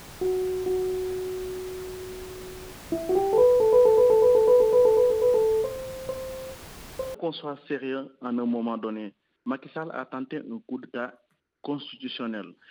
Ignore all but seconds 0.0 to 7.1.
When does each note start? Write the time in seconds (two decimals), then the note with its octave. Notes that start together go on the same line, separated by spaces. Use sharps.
0.21 F#4
0.66 F#4
2.92 E4
3.09 F#4
3.15 G4
3.33 A4
3.38 B4
3.60 A4
3.73 B4
3.85 A4
3.98 B4
4.10 A4
4.22 B4
4.35 A4
4.48 B4
4.60 A4
4.73 B4
4.85 A4
4.97 B4
5.10 A4
5.22 B4
5.34 A4
5.64 C5
6.09 C5
6.99 C5